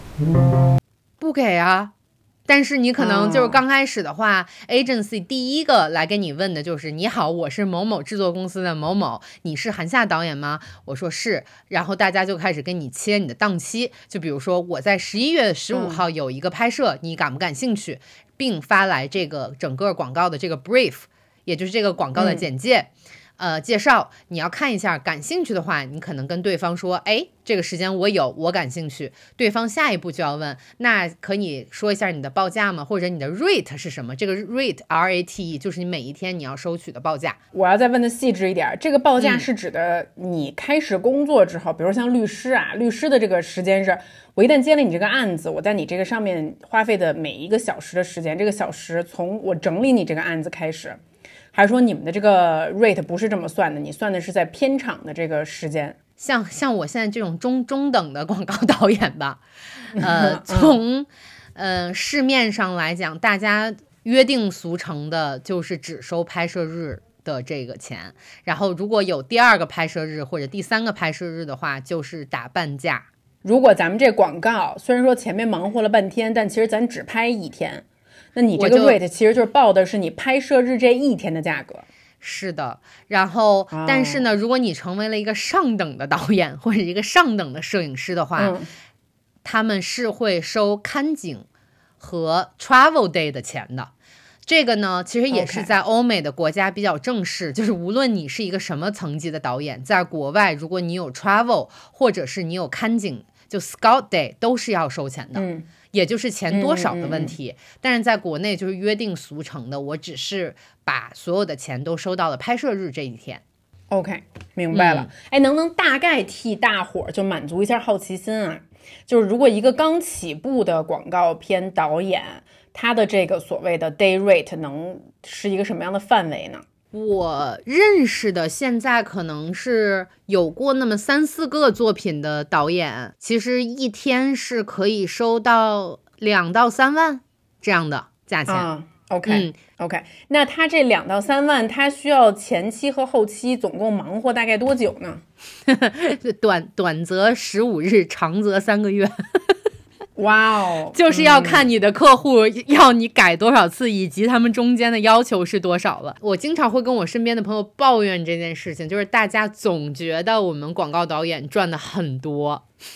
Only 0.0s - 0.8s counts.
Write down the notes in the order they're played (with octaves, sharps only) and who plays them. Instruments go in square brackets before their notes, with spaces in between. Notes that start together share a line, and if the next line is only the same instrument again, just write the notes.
[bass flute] D3
E3
[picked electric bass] C3 [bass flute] F3
[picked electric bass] C3